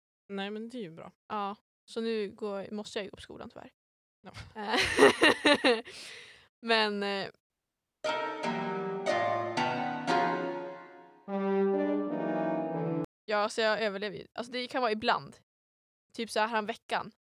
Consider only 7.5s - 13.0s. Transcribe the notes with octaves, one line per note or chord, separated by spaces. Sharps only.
D#4 A4 A#4 D#5
E3 F#3 G3 A#3
A2 F4 D5 D#5 F#5
D#3 B3 C#4 F#5 A5 A#5
F3 C#4 D#4 F4 F#4 G#4
G3
G#3 D4 D5
E3 F#3 A#3 C#4 D#4
D3 E3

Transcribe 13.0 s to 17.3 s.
ja, så jag överlever ju. Alltså det kan vara ibland. Typ så här veckan